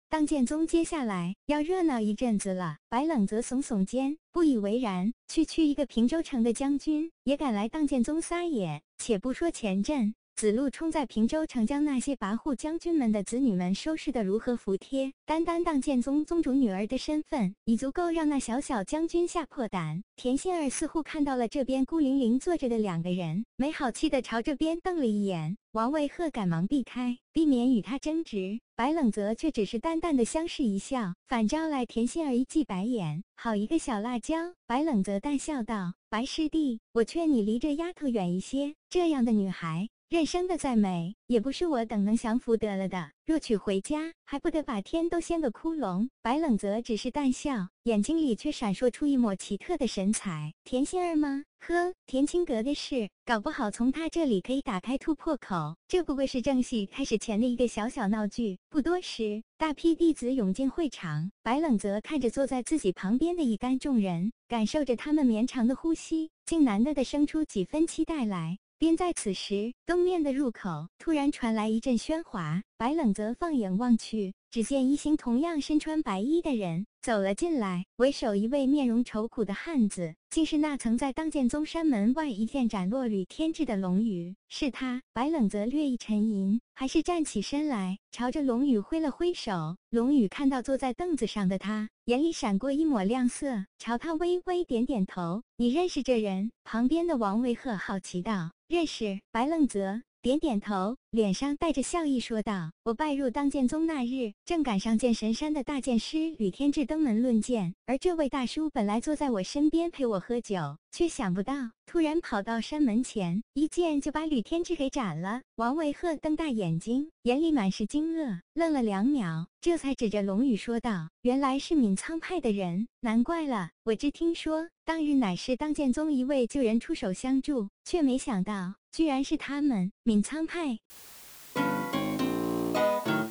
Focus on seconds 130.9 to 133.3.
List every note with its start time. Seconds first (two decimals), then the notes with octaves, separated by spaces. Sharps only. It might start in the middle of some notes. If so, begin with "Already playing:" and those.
131.56 G1 F3 C#4 B4
131.93 G#1 C4 C#5
132.19 A#1 C4
132.74 G#3 B3 D#5
133.06 A2 D#3 F#3